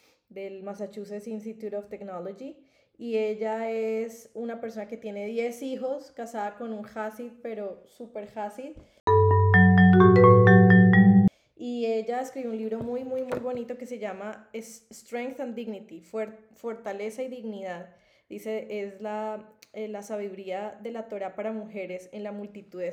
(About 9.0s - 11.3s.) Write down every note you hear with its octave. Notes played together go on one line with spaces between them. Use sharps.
G2 A4
G2
F#3
F#3
F#4
A2 G4
B4
A2
F#3 G4
F#3
G3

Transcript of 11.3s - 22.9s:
Y ella escribió un libro muy, muy, muy bonito que se llama Strength and Dignity, Fortaleza y Dignidad. Dice, es la eh, la sabiduría de la Torah para mujeres en la multitud de